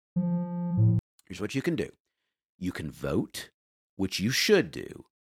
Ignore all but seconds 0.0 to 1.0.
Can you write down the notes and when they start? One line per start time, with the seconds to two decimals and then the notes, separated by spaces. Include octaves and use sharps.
0.16 F3
0.77 A2